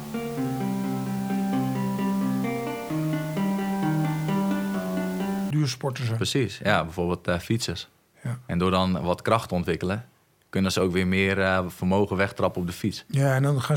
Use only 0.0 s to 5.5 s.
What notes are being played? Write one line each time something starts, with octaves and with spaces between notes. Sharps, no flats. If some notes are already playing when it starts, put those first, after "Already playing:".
Already playing: D2
A#3
C3
G3
C3
G3
G3
C3
G3
G3
C3
A#3
D4
D#3
D4
G3
G3
D#3
D4
G3
D4
F#2
D4
G3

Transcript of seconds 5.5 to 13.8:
duursporten zijn. Precies, ja, bijvoorbeeld eh, fietsers. Ja. En door dan wat kracht te ontwikkelen... kunnen ze ook weer meer eh, vermogen wegtrappen op de fiets. Ja, en dan gaan